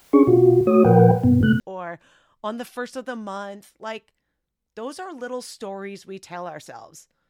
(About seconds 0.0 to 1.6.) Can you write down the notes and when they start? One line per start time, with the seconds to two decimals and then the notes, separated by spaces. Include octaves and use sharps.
0.13 C#4 D4 G#4 C#6
0.27 B2 F4 F#4
0.67 A3 F#4 C#5 D#6
0.85 A#2 F3 A#4 B4 F#5 G5
1.24 G2 B2 B3
1.43 C3 A3 F#6